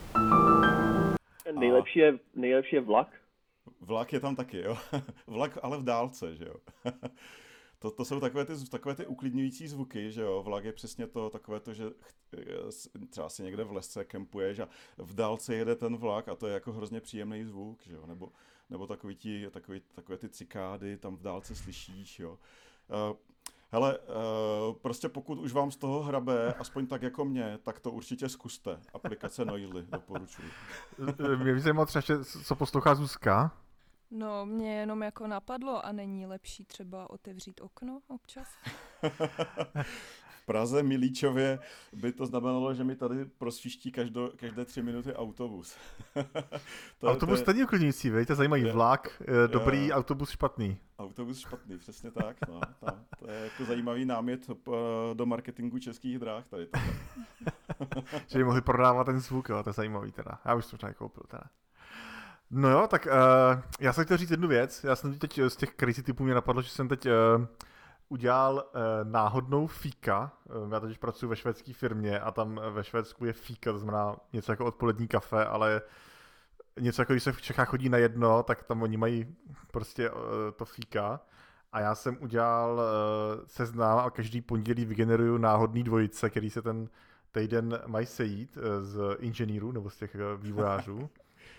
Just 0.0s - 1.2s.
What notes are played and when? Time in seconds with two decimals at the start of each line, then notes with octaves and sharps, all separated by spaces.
0.15 A2 E6
0.31 E3 G3 D6
0.47 A2 E6
0.63 E3 G3 G6
0.79 A2
0.95 E3 G3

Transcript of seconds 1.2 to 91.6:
Nejlepší, a... je, nejlepší je vlak. Vlak je tam taky, jo. Vlak ale v dálce, že jo. To, to jsou takové ty, takové ty uklidňující zvuky, že jo, vlak je přesně to, takové to, že třeba si někde v lesce kempuješ a v dálce jede ten vlak a to je jako hrozně příjemný zvuk, že jo, nebo, nebo takový ti, takový, takové ty cikády tam v dálce slyšíš, jo. Uh, Hele, uh, prostě pokud už vám z toho hrabe, aspoň tak jako mě, tak to určitě zkuste. Aplikace Noily, doporučuji. Mě by zajímalo třeba, co poslouchá Zuzka. No, mě jenom jako napadlo a není lepší třeba otevřít okno občas? v Praze, Milíčově by to znamenalo, že mi tady prosviští každo, každé tři minuty autobus. to, autobus to je... uklidňující, veď? To zajímavý je, vlak, je, dobrý, je, autobus špatný. Autobus špatný, přesně tak. No. To, to je jako zajímavý námět eh, do marketingu českých dráh tady. že by mohli prodávat ten zvuk, jo, to je zajímavý teda. Já už to možná koupil teda. No jo, tak uh, já jsem chtěl říct jednu věc. Já jsem teď z těch crazy typů mě napadlo, že jsem teď uh, udělal uh, náhodnou fíka. Uh, já teď pracuji ve švédské firmě a tam ve Švédsku je fíka, to znamená něco jako odpolední kafe, ale něco jako když se v Čechách chodí na jedno, tak tam oni mají prostě uh, to fíka. A já jsem udělal uh, seznam a každý pondělí vygeneruju náhodný dvojice, který se ten týden mají sejít uh, z inženýrů nebo z těch vývojářů.